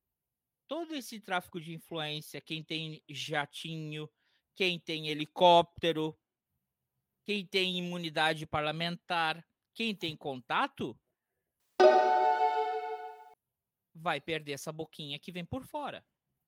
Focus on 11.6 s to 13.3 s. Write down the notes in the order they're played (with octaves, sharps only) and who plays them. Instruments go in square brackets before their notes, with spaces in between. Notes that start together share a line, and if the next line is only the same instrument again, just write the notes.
[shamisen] F#4 D#5 [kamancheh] A4 F#5